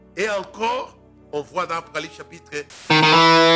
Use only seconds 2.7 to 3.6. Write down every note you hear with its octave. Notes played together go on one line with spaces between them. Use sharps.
D#3
D#3
E3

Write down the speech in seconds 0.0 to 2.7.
Et encore, on voit dans Apocalypse chapitre